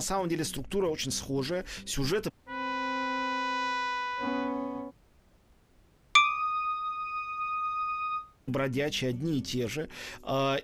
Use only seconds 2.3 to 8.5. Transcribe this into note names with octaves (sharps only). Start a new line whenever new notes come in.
C4 B4
B3 C#4
D6 D#6 D7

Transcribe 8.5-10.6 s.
бродячие одни и те же. А,